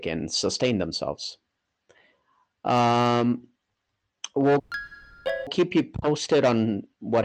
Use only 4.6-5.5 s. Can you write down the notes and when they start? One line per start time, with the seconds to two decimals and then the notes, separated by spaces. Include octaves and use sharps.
4.72 F6 G#6
5.26 C5 C#5 E5 G#6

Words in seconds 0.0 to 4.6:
can sustain themselves um, we'll